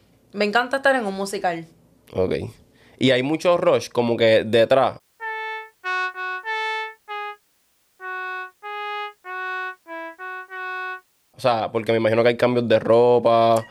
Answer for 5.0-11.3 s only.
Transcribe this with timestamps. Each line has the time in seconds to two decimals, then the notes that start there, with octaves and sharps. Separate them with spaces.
5.22 A4
5.85 F#4
6.15 F#4
6.46 A4
7.09 G#4
8.02 F#4
8.64 G#4
9.26 F#4
9.88 E4
10.19 F#4
10.51 F#4